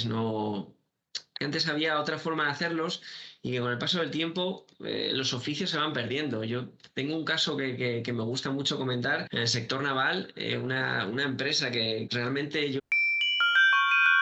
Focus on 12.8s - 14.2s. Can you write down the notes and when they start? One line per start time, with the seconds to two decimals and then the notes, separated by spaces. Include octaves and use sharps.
12.92 D7
13.21 F#7
13.40 F6
13.55 G6
13.73 C#6
13.91 D#7
14.06 F#6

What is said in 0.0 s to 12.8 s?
no antes había otra forma de hacerlos y que con el paso del tiempo eh, los oficios se van perdiendo. Yo tengo un caso que, que, que me gusta mucho comentar en el sector naval, eh, una, una, empresa que realmente yo